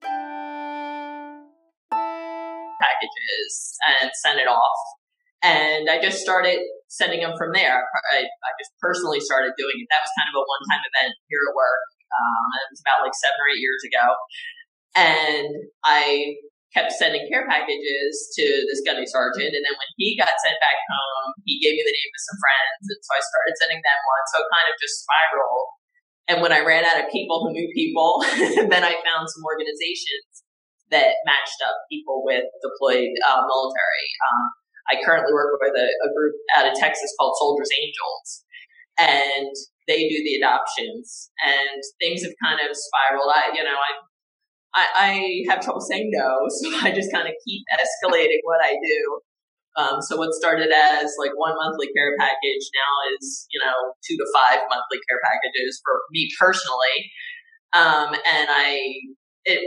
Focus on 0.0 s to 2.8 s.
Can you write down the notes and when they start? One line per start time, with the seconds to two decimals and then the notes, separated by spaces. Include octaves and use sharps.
0.02 D4 E4 G5 A5
1.92 E4 A5 E6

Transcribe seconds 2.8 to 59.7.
packages and sent it off. And I just started sending them from there. I, I just personally started doing it. That was kind of a one time event here at work. Um, it was about like seven or eight years ago. And I kept sending care packages to this gunny sergeant. And then when he got sent back home, he gave me the name of some friends. And so I started sending them one. So it kind of just spiraled. And when I ran out of people who knew people, then I found some organizations that matched up people with deployed uh, military. Um, I currently work with a, a, group out of Texas called Soldiers Angels. And they do the adoptions and things have kind of spiraled. I, you know, I, I, I have trouble saying no, so I just kind of keep escalating what I do. Um, so what started as like one monthly care package now is, you know, two to five monthly care packages for me personally. Um, and I, it